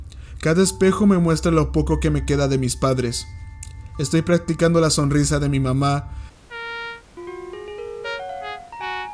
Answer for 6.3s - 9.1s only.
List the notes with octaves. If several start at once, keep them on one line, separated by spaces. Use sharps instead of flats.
A#4
F4
F#4
G#4
G#4
A#4
A#4 C#5
F#5
F5
G#4
A#5
F#4 G#5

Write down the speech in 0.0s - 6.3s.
Cada espejo me muestra lo poco que me queda de mis padres. Estoy practicando la sonrisa de mi mamá,